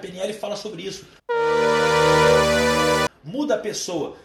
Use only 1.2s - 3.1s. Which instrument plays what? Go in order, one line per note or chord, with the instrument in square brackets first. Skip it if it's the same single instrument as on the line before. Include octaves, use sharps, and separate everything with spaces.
[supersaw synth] D#2 B4 D5 [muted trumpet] A#4